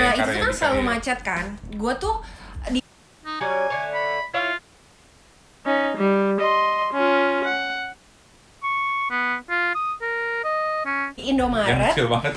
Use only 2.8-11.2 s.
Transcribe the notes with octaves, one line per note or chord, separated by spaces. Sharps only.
D#4
F#3 G3 C#4 G#5
D3 A3 C#5
B5
E4 F4 C#5 F5
C#4 D#4
G3
D#5 C6
C#4 F4
F#5
C#6
B3
F4
D#6
A#4
D#5
C#4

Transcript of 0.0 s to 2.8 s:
nah, itu karya kan Dika, selalu iya. macet kan. Gue tuh di